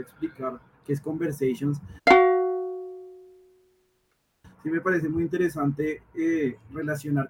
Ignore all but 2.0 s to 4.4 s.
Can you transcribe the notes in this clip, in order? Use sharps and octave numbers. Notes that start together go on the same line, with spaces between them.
F#4 F5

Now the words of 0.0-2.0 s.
a explicar qué es Conversations,